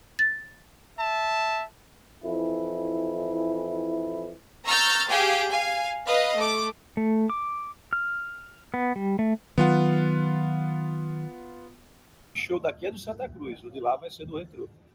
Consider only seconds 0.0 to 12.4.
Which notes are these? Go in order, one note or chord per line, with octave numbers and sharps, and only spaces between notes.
A6
E5 A5
F2 E3 E4
A#5 C#6 E6 F6 G6 A6
G4 G#4 F5 G5 G#5
F5 G#5
B4 D#5 F5
A3 D6
A3
D6
F6
B3
G3
A3
D#3 F#3 B3 F4 F#5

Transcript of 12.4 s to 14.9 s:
show daqui é do Santa Cruz, o de lá vai ser do Retro.